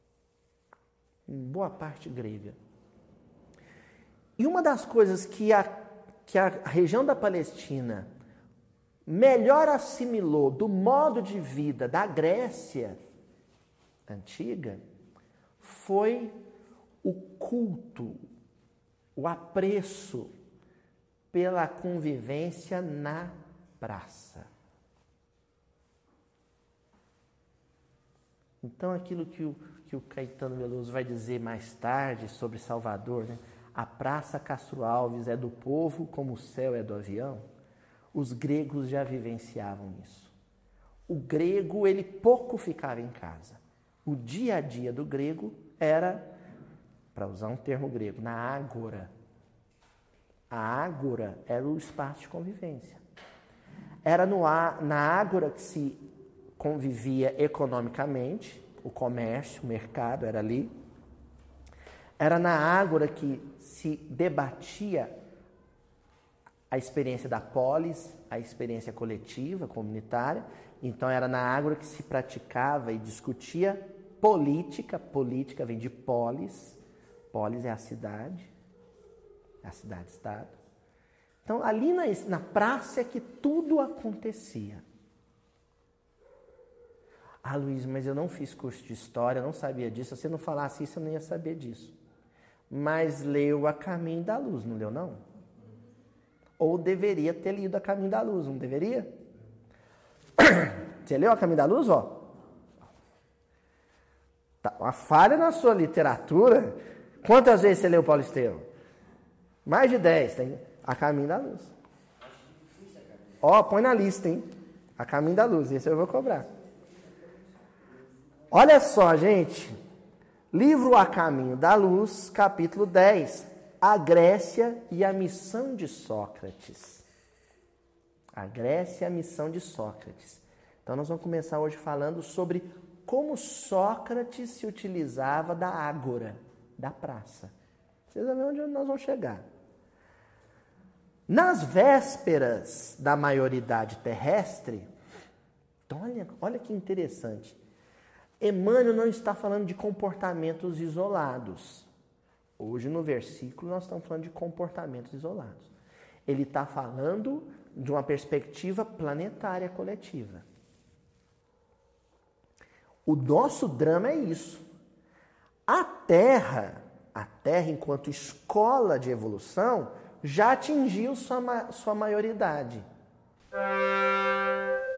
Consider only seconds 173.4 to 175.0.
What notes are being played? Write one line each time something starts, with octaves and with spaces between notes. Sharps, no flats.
G3 C5